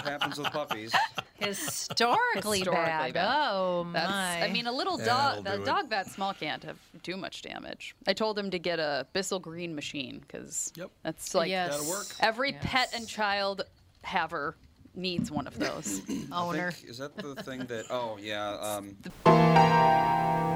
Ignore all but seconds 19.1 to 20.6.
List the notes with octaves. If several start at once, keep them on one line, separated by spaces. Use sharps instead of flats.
E3 A#3 E4 A5 C6
G5 A#5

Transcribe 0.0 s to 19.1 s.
happens with puppies. Historically, Historically bad. bad. Oh That's, my! I mean, a little Yeah, dog, that'll the do it. dog that small can't have too much damage. I told him to get a Bissell Green machine because Yep. that's like Yes. That'll work. every Yes. pet and child haver needs one of those. owner. Think- is that the thing that? Oh yeah. Um, the